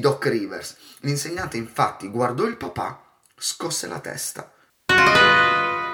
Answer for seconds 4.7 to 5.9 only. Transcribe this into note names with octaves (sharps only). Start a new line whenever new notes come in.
F#4
F4
D#5
B4